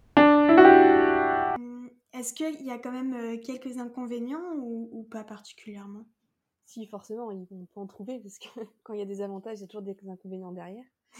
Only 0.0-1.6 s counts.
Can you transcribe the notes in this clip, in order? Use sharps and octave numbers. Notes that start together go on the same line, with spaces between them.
D4
E4
F#4
G4